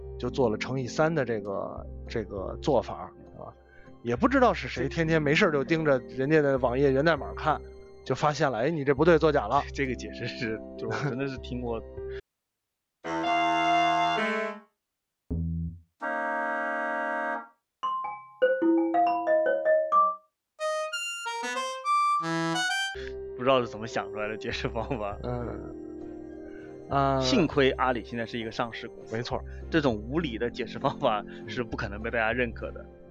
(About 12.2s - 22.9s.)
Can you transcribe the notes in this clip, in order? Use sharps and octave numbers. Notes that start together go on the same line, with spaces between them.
E2
E2 F5
G#3 A3
E2
A#3 C#4 D#4
C6
G#5
C5
E4
G#5
F5
B5
D#5
C#5
D#5
D6
D#5
F6
A#4
B3
C5
D6
E3
F#5
G5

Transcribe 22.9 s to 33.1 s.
不知道是怎么想出来的解释方法。嗯，啊，幸亏阿里现在是一个上市公司，没错，这种无理的解释方法是不可能被大家认可的。